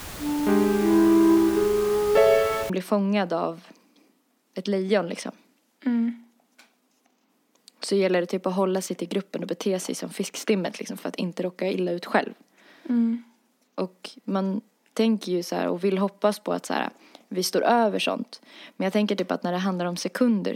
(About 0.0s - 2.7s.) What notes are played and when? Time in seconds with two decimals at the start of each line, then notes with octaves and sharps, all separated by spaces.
0.20 D4
0.47 G#3 G4
0.82 E4
1.55 G#4
2.15 A4 C#5 E5